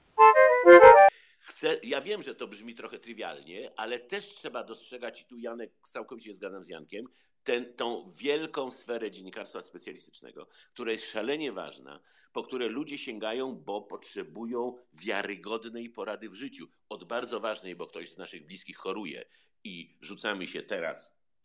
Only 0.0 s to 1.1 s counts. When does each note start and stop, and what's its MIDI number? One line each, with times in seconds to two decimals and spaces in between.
0.17 0.29 69
0.17 0.29 81
0.17 0.29 84
0.33 0.48 72
0.33 0.48 75
0.49 0.63 71
0.64 0.77 65
0.64 0.77 72
0.64 0.77 77
0.79 0.92 69
0.79 0.92 70
0.79 0.92 72
0.79 0.92 80
0.93 1.05 74
0.93 1.05 79